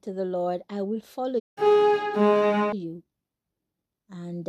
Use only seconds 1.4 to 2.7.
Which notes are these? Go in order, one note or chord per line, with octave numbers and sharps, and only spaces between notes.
G#4
G#3